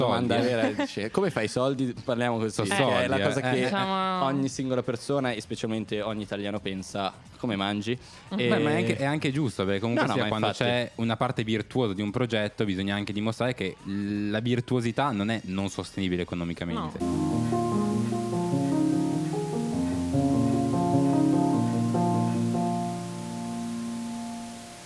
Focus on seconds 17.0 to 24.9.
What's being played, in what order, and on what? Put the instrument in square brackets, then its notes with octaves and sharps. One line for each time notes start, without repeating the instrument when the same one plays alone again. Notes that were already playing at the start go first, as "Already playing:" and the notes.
Already playing: [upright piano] F2 G#3 F4
D#3
A#2
F4
G#3
A#2
F4
F3
C#3
D#4
F3
D#3
G#4
A#3
F2
F2
C#3
A#2
F4
F3
C#3
D#4
F3
A#2
A#2
F3
A#2
A#2
F3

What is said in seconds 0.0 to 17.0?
soldi, domanda eh. vera, dice, come fai i soldi? Parliamo così, che soldi, è la eh. cosa che Eh. Diciamo- ogni singola persona e specialmente ogni italiano pensa, come mangi? E- Beh, ma è anche, è anche giusto, perché comunque No, no, sia ma quando infatti- c'è una parte virtuosa di un progetto bisogna anche dimostrare che la virtuosità non è non sostenibile economicamente.